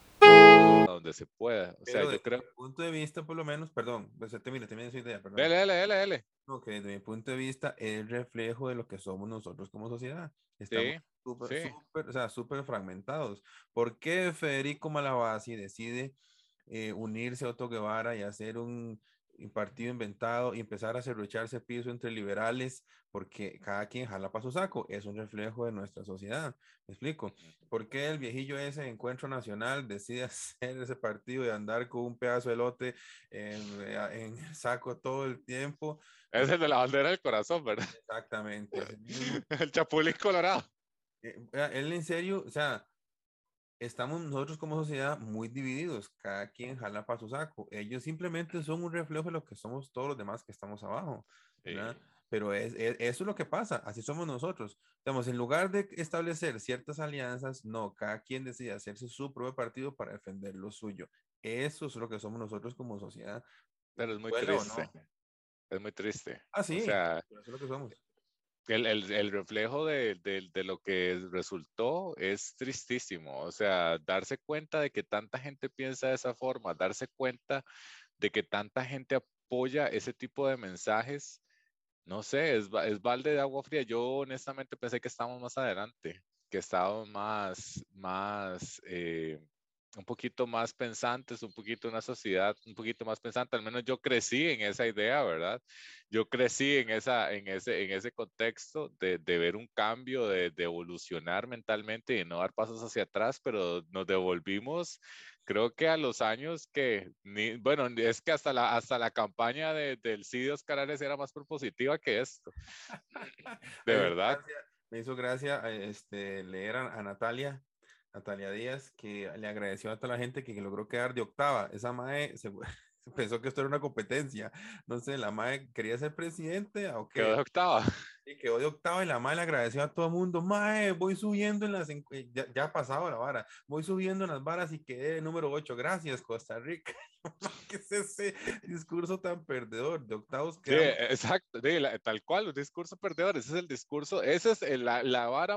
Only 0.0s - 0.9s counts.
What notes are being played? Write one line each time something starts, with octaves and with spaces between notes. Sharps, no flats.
A2 E3 G#4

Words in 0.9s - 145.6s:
donde se pueda. O sea, yo creo... Punto de vista por lo menos, perdón, pues termina, termina su idea, perdón. Dale, dale, dale, dale. Ok, desde mi punto de vista, es el reflejo de lo que somos nosotros como sociedad. Estamos súper, súper, o sea, súper fragmentados. ¿Por qué Federico Malabasi decide eh, unirse a Otto Guevara y hacer un partido inventado y empezar a cerrucharse piso entre liberales porque cada quien jala para su saco. Es un reflejo de nuestra sociedad. ¿Me explico? ¿Por qué el viejillo ese Encuentro Nacional decide hacer ese partido y andar con un pedazo de lote en, en saco todo el tiempo? Es el de la bandera del corazón, ¿verdad? Exactamente. el chapulín colorado. Eh, él en serio, o sea, estamos nosotros como sociedad muy divididos, cada quien jala para su saco. Ellos simplemente son un reflejo de lo que somos todos los demás que estamos abajo. Pero es, eso es lo que pasa, así somos nosotros. Digamos, en lugar de establecer ciertas alianzas, no, cada quien decide hacerse su propio partido para defender lo suyo. Eso es lo que somos nosotros como sociedad. Pero es muy triste. Es muy triste. Ah, sí. O sea, eso es lo que somos el, el, el reflejo de, de, lo que resultó es tristísimo. O sea, darse cuenta de que tanta gente piensa de esa forma, darse cuenta de que tanta gente apoya ese tipo de mensajes, no sé, es, es balde de agua fría. Yo honestamente pensé que estábamos más adelante, que estábamos más, más, eh, un poquito más pensantes, un poquito una sociedad un poquito más pensante, al menos yo crecí en esa idea, ¿verdad? Yo crecí en, esa, en, ese, en ese contexto de, de ver un cambio, de, de, evolucionar mentalmente y no dar pasos hacia atrás, pero nos devolvimos, creo que a los años que, ni, bueno, es que hasta la, hasta la campaña de, del sí de Oscar era más propositiva que esto, de verdad. Me hizo gracia este, leer a Natalia Natalia Díaz, que le agradeció a toda la gente que logró quedar de octava. Esa mae se, pensó que esto era una competencia. No sé, la mae quería ser presidente. ¿o quedó de octava. Y quedó de octava y la mae le agradeció a todo el mundo. Mae, voy subiendo en las. Ya, ya ha pasado la vara. Voy subiendo en las varas y quedé de número 8. Gracias, Costa Rica. ¿Qué es ese discurso tan perdedor? De octavos que. Sí, exacto, tal cual, un discurso perdedor. Ese es el discurso, esa es la, la, vara